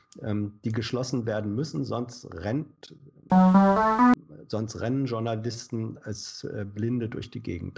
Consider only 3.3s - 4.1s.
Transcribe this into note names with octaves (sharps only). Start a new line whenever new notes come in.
F#3
G3
A3
B3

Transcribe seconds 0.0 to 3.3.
ähm, die geschlossen werden müssen, sonst rennt,